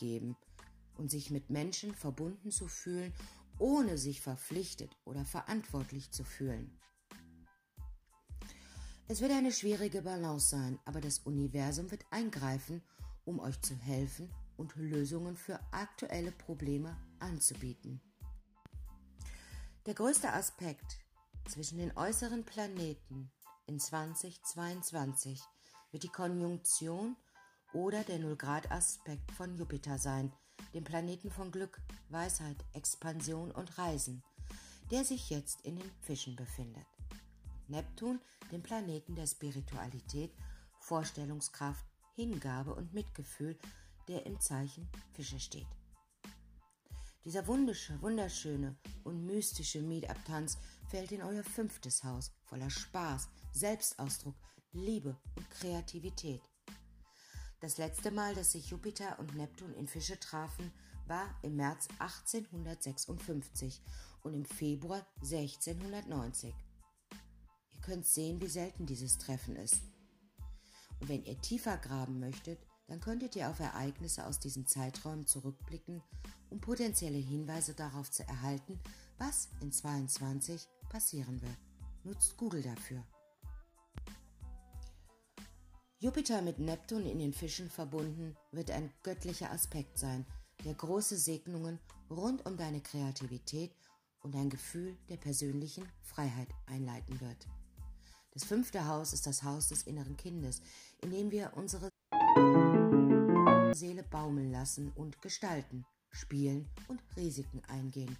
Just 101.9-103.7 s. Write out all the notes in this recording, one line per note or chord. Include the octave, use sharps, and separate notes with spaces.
G#5
A5
A#5
C#3 B4 B5
E3
A3
C#3
A3
F3
C6
A#2 C#5 C#6